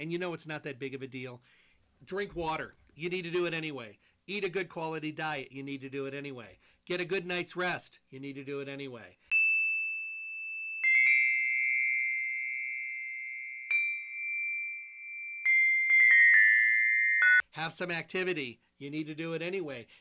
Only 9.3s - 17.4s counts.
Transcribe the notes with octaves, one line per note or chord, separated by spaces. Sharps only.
E7
C7
C#7
D7
D7
C7
C7
B6
A#6
B6
A6
F#6